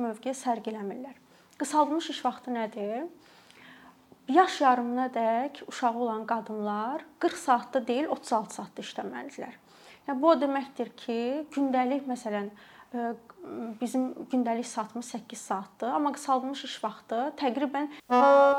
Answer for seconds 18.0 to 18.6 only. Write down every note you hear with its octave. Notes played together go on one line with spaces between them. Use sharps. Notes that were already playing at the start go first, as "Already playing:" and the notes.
B3
C#4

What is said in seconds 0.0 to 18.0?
mövqe sərgiləmirlər. Qısaldılmış iş vaxtı nədir? Yaş yarımınadək uşağı olan qadınlar 40 saatda deyil, 36 saatda işləməlidirlər. Yəni bu o deməkdir ki, gündəlik məsələn bizim gündəlik saatımız 8 saatdır, amma qısaldılmış iş vaxtı təqribən